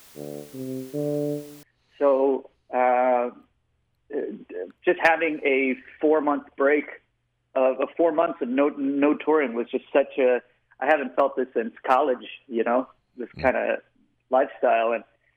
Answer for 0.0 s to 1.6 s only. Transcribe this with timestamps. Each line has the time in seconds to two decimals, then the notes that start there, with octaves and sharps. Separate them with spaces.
0.16 D2
0.54 C3
0.93 D3